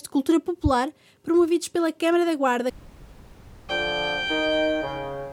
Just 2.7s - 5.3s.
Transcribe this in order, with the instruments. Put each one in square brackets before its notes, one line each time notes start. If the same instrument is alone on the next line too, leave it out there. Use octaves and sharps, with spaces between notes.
[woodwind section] D3 F3 [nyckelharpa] G5
[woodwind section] D#3 D#4
C#3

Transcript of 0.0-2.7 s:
de cultura popular promovidos pela Câmara da Guarda